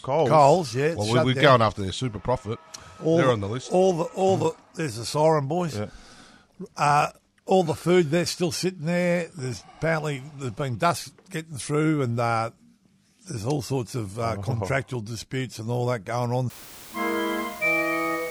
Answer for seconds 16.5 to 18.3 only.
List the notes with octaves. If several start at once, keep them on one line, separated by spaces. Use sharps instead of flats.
G#3 A#3 E4 C6
E3 D#5 D7
C#7